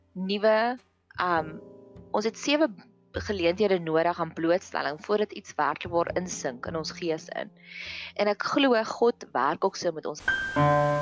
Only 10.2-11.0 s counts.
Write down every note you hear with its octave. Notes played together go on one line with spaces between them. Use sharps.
G6
D3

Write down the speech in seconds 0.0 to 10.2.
nuwe um ons het 7 geleenthede nodig aan blootstelling voordat iets werklik waar insink in ons gees in. En ek glo God werk ook so met ons.